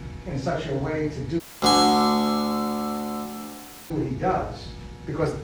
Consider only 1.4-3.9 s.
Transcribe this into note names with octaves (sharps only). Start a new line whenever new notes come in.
D2 D3 G#5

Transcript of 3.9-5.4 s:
what he does? Because